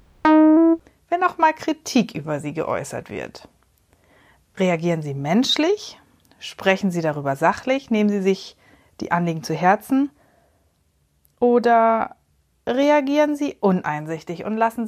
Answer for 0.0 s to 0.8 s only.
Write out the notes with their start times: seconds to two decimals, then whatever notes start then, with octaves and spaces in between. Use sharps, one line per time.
0.25 D#4
0.57 E4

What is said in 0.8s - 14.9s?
wenn auch mal Kritik über Sie geäußert wird. Reagieren Sie menschlich? Sprechen Sie darüber sachlich? Nehmen Sie sich die Anliegen zu Herzen? Oder reagieren Sie uneinsichtig und lassen